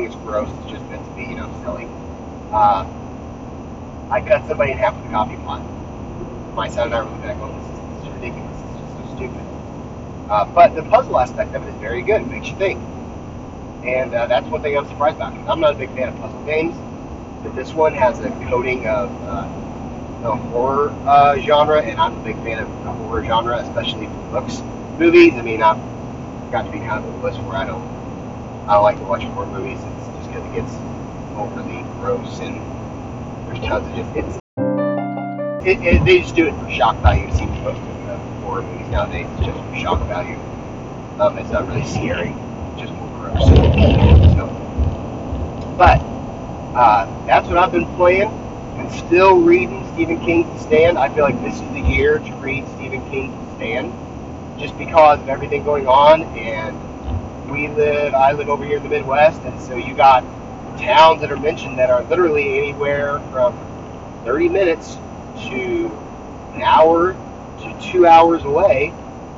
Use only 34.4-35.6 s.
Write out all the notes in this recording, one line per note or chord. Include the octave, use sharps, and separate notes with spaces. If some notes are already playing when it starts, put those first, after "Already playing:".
C3 G3 D4 C5
D5
F5
F5
D5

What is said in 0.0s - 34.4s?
that's gross. It's just meant to be, you know, silly. Uh, I cut somebody in half with a coffee pot. My son and I were looking at this is, this is ridiculous. This is so stupid. Uh, but the puzzle aspect of it is very good. It makes you think. And uh, that's one thing I'm surprised about I'm not a big fan of puzzle games, but this one has a coating of uh, the horror uh, genre, and I'm a big fan of the horror genre, especially for books, movies. I mean, I've got to be kind of a wuss where I don't I don't like to watch horror movies. It's just because it gets overly gross and there's tons of just it's